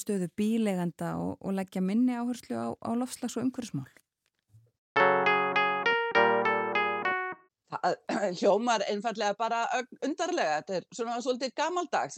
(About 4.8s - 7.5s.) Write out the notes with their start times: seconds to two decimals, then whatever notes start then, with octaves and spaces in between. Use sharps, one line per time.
4.96 C#3 F#3 A4
5.26 G#4
5.56 G#4
5.86 A#4
6.15 A#2 G3 A#4
6.45 A4
6.75 G#4
7.05 F#4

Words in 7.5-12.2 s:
Hljómar einfallega bara undarlega. Þetta er svona svolítið gammaldags.